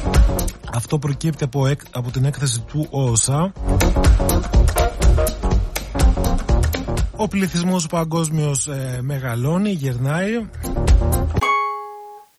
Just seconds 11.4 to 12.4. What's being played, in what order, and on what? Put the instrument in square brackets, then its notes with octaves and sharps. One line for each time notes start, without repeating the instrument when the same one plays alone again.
[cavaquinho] G#4 C#6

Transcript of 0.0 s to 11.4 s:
Αυτό προκύπτει από, από την έκθεση του ΟΟΣΑ ο πληθυσμός παγκόσμιος ε, μεγαλώνει, γερνάει